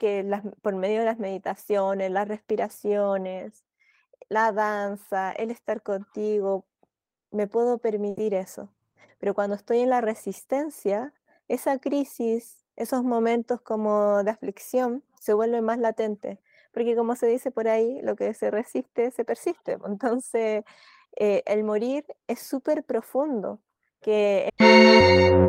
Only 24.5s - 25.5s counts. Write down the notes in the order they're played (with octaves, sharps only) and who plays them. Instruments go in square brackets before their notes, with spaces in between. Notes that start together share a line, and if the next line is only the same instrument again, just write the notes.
[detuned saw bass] A3 [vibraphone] F#4 C5 [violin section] A#5 C7 C#7
[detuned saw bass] F#2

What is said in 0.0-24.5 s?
que por medio de las meditaciones, las respiraciones, la danza, el estar contigo, me puedo permitir eso. Pero cuando estoy en la resistencia, esa crisis, esos momentos como de aflicción se vuelven más latentes, porque como se dice por ahí, lo que se resiste se persiste. Entonces, eh, el morir es súper profundo, que